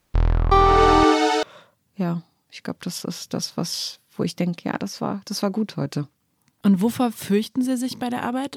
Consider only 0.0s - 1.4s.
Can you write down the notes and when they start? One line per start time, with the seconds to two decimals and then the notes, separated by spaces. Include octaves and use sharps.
0.14 E1
0.52 D#4 G4 A4 F#5